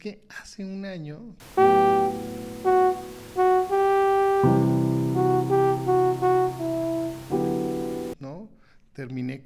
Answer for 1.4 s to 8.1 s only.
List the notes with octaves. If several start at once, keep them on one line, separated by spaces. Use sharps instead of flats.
A2 F#3 B3 G4
F#4
F#4
G4
C3 E3 G3
F#4
G4
F#4
F#4
E4
D3 F#3 B3 E4 G4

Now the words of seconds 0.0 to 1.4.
que hace un año,